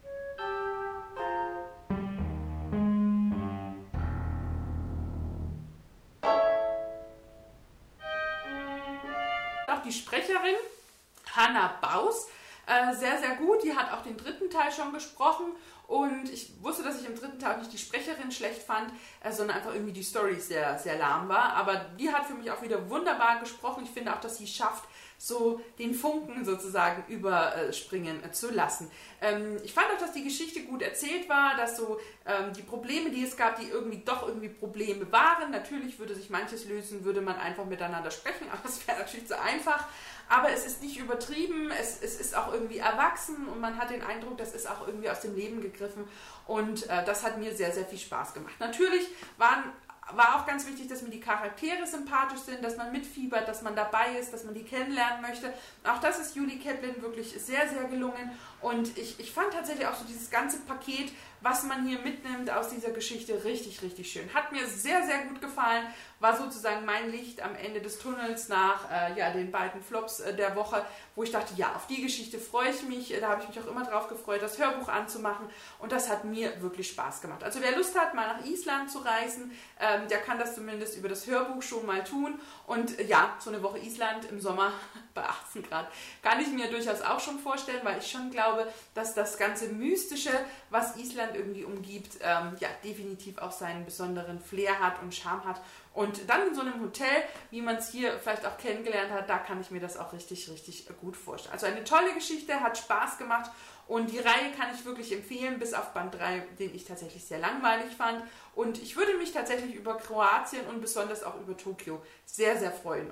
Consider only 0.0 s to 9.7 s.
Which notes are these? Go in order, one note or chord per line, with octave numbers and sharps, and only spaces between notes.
C#5
G4 A5 E6 G6
F4 G#4 C5 A#5
G3
D#2
G#3
G2
D#1 E2
E4 A4 C#5 E5
D#5 G5
C#4
D5 F5